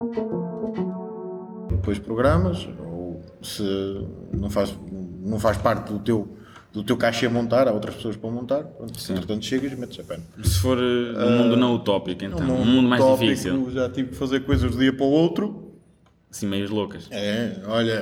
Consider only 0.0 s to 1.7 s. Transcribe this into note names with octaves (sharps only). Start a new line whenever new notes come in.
A#3
A3
F3
A3
F#3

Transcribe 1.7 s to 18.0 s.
depois programas, ou se não faz, não faz parte do teu, do teu caixa montar, há outras pessoas para montar, pronto, entretanto chegas e metes a pena. Se for uh, um mundo não utópico, então. Um mundo, mais utópico, difícil. Já tive que fazer coisas de um dia para o outro. Assim, meias loucas. É, olha,